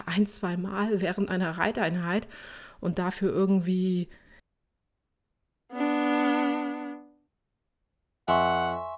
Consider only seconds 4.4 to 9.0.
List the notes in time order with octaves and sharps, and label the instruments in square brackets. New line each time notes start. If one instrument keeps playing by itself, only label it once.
[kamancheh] B3 D4
[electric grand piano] F2 [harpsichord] E5 [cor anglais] F#5 [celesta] G#5 C6 C#6